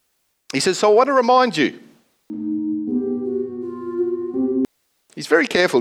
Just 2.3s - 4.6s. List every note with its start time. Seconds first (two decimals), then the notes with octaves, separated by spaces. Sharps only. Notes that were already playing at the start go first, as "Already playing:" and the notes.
Already playing: A3 D#4
2.87 B3 G4 G#4
3.24 F#4
3.61 F4
3.97 F#4
4.34 C4 G4